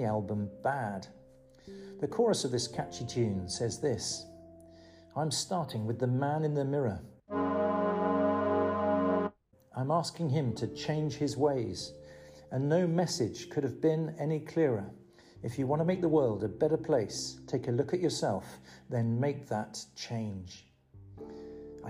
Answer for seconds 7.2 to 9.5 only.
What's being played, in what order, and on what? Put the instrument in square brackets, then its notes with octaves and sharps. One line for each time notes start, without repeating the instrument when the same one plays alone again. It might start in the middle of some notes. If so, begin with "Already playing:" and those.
[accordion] F#2 G#3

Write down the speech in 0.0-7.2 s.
album Bad. The chorus of this catchy tune says this I'm starting with the man in the mirror.